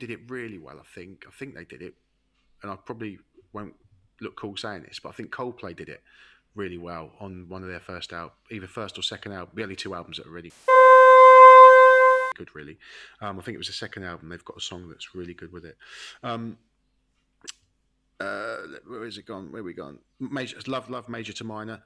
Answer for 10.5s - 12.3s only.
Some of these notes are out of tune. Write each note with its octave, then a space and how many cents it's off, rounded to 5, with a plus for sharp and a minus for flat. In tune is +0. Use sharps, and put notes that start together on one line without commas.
C5 -20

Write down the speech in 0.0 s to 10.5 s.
did it really well. I think I think they did it, and I probably won't look cool saying this, but I think Coldplay did it really well on one of their first album, either first or second album. The only two albums that are really